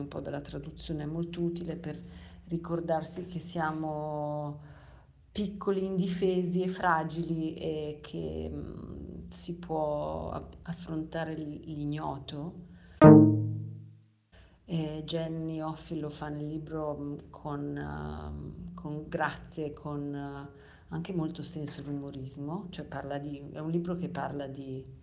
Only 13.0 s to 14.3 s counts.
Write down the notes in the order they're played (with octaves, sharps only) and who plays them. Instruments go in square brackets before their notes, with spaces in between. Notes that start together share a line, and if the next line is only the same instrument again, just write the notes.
[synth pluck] A2 D#3 D#4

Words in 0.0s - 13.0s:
un po' dalla traduzione, è molto utile per ricordarsi che siamo piccoli, indifesi e fragili e che mh, si può affrontare l'ignoto.